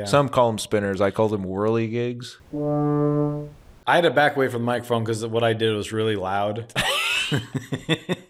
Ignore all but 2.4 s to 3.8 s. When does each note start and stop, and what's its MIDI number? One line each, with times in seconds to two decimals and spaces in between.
2.53 3.49 50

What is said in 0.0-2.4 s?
Some call them spinners. I call them whirly gigs.